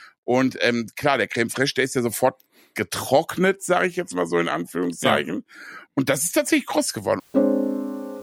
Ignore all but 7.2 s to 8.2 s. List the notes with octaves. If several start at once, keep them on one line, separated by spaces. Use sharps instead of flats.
G#3 C4 D4 C5 C#5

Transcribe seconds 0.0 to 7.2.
Und ähm, klar, der Creme Fraiche, der ist ja sofort getrocknet, sage ich jetzt mal so in Anführungszeichen. Ja. Und das ist tatsächlich kross geworden.